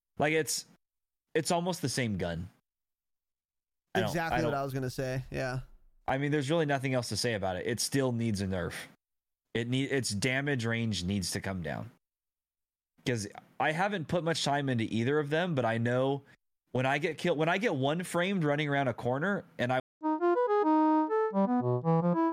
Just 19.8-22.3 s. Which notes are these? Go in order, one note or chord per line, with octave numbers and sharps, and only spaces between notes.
D#4
F4
B4
G#4
D#4
A4
G3
B3
B2
E3
F3
E4